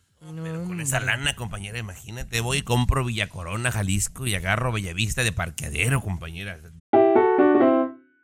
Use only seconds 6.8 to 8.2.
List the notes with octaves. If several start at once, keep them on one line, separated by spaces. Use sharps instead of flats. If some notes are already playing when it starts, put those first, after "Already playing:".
E4 G4
F#4 A4
D4 F#4
F#4
C4 E4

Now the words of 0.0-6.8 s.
Pero con esa lana, compañera, imagínate, voy y compro Villa Corona, Jalisco y agarro Bellavista de parqueadero, compañera.